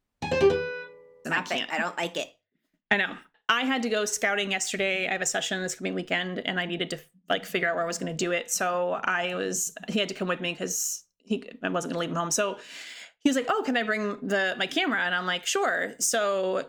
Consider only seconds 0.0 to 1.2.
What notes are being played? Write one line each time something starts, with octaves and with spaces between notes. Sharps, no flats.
G#5
C5
G4
B4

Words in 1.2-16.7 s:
And I can't. I don't like it. I know. I had to go scouting yesterday. I have a session this coming weekend, and I needed to like figure out where I was going to do it. So I was he had to come with me because he I wasn't going to leave him home. So he was like, "Oh, can I bring the my camera?" And I'm like, "Sure." So